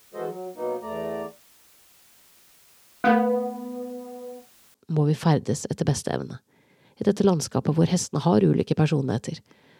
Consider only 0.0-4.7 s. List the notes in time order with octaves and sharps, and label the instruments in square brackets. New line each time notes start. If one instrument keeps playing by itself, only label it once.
[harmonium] E3 G#3 F#4 A4 C5 D#5
F#3
B2 F#3 A#3 B3 D#4
E2 A3 D5 A#5
[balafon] A3 A#4 [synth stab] B3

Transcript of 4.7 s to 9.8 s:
må vi ferdes etter beste evne. I dette landskapet hvor hestene har ulike personligheter